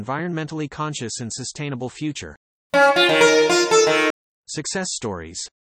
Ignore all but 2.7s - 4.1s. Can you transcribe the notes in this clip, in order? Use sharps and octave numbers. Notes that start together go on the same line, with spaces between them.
C#4
F4
D#3
A#4
F4
A4
D#3